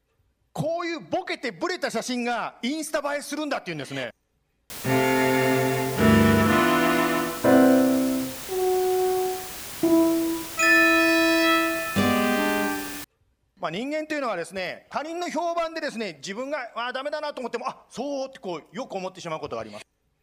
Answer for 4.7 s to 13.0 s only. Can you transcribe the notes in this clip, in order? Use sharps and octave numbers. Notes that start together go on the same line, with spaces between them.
C3 A3 F5
D2 G2 E3 A#4
E3 B3 D4 F4
C3 E4 B4 C5 D5 F#5
F#4
E4
E4 E5 A6 D#7
G#3 B3 G4 D5
D4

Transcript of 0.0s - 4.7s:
こういうボケてブレた写真がインスタ映えするんだって言うんですね。